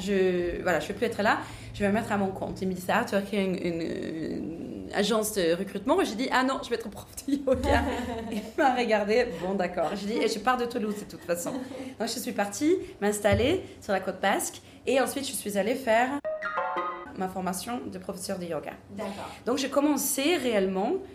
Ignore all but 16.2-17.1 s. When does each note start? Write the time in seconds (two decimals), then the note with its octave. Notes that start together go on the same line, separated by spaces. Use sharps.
16.25 D#5
16.42 D#6 F6 G#6 A#6 B6
16.57 C5 C#5 F#5 A5 C6 C#6
16.76 F4 C6 D#6 B6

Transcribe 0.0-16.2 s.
je, voilà, je ne peux plus être là, je vais me mettre à mon compte. Il me dit, ça, tu as créé une, une- une agence de recrutement. J'ai dit, ah non, je vais être prof de yoga. Il m'a regardé, bon d'accord. J'ai dit, et je pars de Toulouse de toute façon. Donc, je suis partie m'installer sur la côte basque et ensuite, je suis allée faire